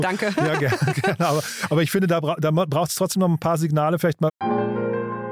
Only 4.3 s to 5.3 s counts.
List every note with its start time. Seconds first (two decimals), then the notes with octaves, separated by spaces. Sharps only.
4.41 A#2 F3 G#3 G5
4.50 D5
4.58 C5
4.76 A#4
4.93 C5
5.12 C5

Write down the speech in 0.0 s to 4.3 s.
Danke. Ja, gerne. gerne. Aber, aber ich finde, da, da braucht es trotzdem noch ein paar Signale, vielleicht mal